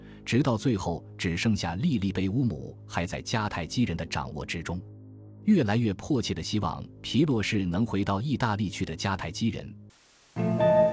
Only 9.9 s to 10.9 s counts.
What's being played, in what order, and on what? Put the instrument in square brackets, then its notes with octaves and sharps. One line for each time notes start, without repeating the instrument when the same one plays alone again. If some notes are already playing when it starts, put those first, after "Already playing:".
[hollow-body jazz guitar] A#2 F3 A3
[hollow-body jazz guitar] C#2 E3 A5 [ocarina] D#5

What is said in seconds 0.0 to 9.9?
直到最后，只剩下利利贝乌姆还在迦太基人的掌握之中。越来越迫切的希望皮洛士能回到意大利去的迦太基人，